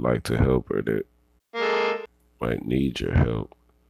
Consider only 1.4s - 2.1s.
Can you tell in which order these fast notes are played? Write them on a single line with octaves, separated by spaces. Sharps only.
A#3 G#3 A4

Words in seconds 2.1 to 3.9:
might need your help,